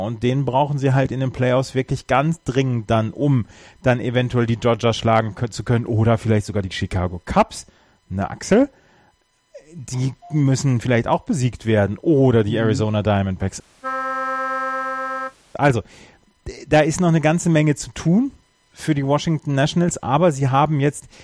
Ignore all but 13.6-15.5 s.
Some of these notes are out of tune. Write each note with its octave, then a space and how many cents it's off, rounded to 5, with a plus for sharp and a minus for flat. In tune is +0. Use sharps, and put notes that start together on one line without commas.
C4 +0 C5 +30